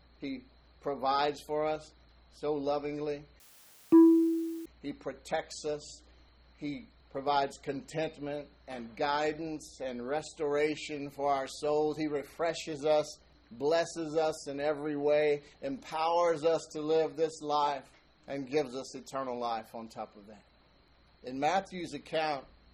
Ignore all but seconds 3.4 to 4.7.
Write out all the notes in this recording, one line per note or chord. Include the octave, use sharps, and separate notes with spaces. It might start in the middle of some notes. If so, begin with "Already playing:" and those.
E4